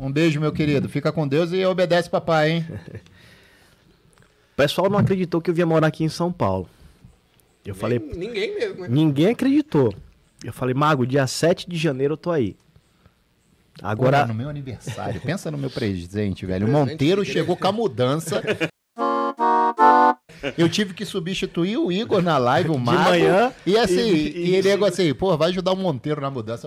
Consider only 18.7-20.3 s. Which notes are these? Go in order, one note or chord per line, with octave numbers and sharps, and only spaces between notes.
A#3 C#4 F4
A#3 D#4 F#4
B3 D4 F4 A4